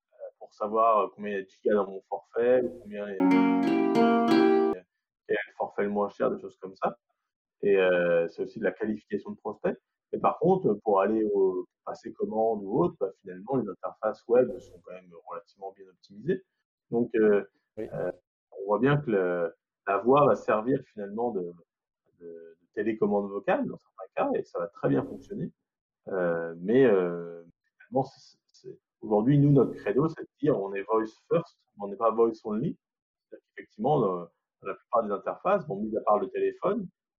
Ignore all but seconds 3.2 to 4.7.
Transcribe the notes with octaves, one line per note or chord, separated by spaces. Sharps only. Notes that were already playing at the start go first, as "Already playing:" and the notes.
Already playing: F#3 C#4
A#3
E4 G4
A#3
E4 G4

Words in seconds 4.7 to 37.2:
a, quel est le forfait le moins cher, des choses comme ça. Et c'est aussi de la qualification de prospect. Mais par contre, pour aller au passer commande ou autre, bah, finalement, les interfaces web sont quand même relativement bien optimisées. Donc, euh, oui. euh, on voit bien que le, la voix va servir finalement de, de, de, télécommande vocale dans certains cas, et ça va très bien fonctionner. Euh, mais euh, finalement, aujourd'hui, nous, notre credo, c'est de dire on est voice first, on n'est pas voice only. C'est-à-dire qu'effectivement, dans la plupart des interfaces, bon, mis à part le téléphone,